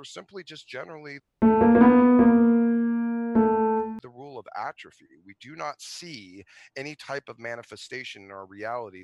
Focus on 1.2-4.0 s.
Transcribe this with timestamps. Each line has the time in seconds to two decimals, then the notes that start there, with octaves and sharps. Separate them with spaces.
1.42 A3
1.61 A#3
1.75 A#3
1.81 B3
2.19 A#3
3.35 A3